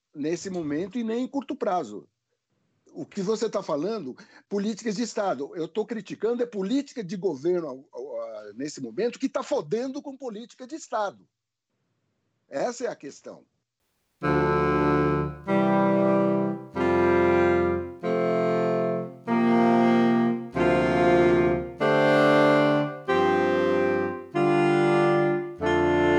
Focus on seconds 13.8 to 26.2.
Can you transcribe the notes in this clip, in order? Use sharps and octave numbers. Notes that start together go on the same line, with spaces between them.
D2 D3 F3
C3 E3 G3
F2 C3 G3 C4 F4
C3 F3 A3
C3 F3 A#3
D2 C3 F3 A#3 F4
D3 A3 D4 G4 C5
G2 F3 C4 G4
D3 G3 D4 F4
F2 D3 A3 D4 F4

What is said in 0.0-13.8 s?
nesse momento e nem em curto prazo. O que você está falando, políticas de Estado. Eu estou criticando é política de governo nesse momento que está fodendo com política de Estado. Essa é a questão